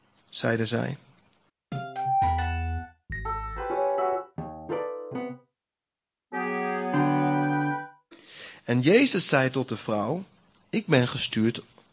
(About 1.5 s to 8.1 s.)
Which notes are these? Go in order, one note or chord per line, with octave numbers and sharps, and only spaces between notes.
C3 F5
G5
E2 A#4 B5
F#5 A5
G#1 A#6
A4
G4 B4 C5
C#4 F4 G4 C#5
F#4 E5 B5
D#2
D#4 F4 A4 B4 D5
C3 B3
F#3 B3 G4 G#4
D3 B4 G5